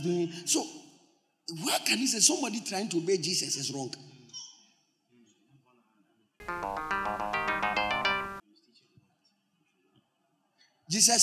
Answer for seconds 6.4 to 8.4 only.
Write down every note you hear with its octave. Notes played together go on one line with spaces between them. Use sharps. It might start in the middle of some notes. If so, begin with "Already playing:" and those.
Already playing: G#4
F3
G2
D#3
G3
G#2
G#2
D#3 G4
G3 D#4
G#2 D#4
G#2 C5
C3 D5
G3 D5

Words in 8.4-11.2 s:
Jesus